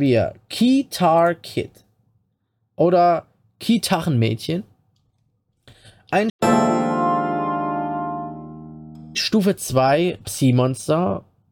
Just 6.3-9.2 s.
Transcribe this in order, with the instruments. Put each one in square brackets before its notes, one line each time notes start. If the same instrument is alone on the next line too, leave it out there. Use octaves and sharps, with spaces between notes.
[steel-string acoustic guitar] D#2 [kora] F3 A3 D5 [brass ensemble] G#3 D4 F4 [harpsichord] E5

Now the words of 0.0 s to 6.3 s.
wir Keytar Kid oder Kitarrenmädchen. Ein